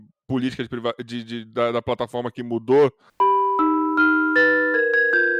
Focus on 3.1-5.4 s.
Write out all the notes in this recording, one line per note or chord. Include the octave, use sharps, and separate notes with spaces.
G4 B5
D#4 E6
D#4 F6
B4 A6
A#4 G#6
G#6
F4 G6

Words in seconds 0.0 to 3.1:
política de, de, de da, da, plataforma que mudou